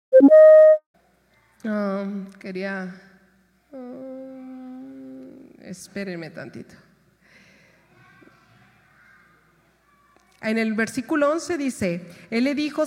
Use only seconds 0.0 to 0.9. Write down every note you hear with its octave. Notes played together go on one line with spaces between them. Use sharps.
C5
C#4
D#5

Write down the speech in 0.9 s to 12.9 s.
um, quería espérenme tantito. En el versículo 11 dice, Él le dijo,